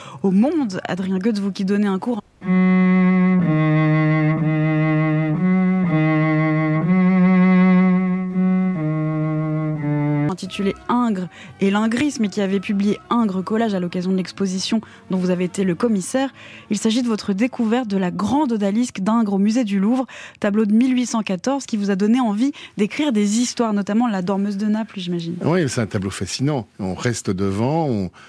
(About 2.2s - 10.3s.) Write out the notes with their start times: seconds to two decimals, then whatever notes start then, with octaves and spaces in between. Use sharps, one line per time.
2.45 F#3
3.42 D#3
4.41 D#3
5.38 F#3
5.88 D#3
6.85 F#3
8.32 F#3
8.80 D#3
9.79 D3